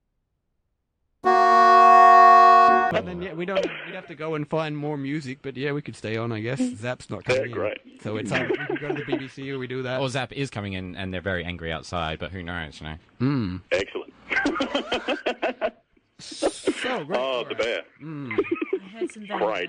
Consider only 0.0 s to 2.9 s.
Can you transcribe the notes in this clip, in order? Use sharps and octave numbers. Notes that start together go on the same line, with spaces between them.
A#3 F#4